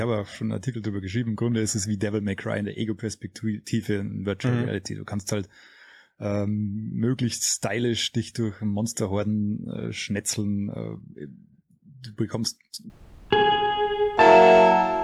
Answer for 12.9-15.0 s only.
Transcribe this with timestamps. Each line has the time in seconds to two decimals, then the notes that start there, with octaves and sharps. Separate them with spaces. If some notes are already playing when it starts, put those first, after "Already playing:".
13.32 G#4
14.19 F#3 A#3 E4 A5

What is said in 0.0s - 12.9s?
habe auch schon einen Artikel darüber geschrieben, im Grunde ist es wie Devil May Cry in der Ego-Perspektive in Virtual mhm. Reality. Du kannst halt ähm, möglichst stylisch dich durch Monsterhorden äh, schnetzeln. Äh, du bekommst